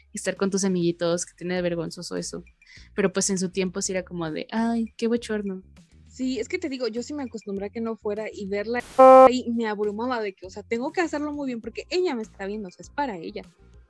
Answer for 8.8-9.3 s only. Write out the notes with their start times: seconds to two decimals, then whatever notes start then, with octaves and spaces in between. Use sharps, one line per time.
8.99 C4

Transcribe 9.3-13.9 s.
ahí me abrumaba de que, o sea, tengo que hacerlo muy bien porque ella me está viendo, o sea, es para ella.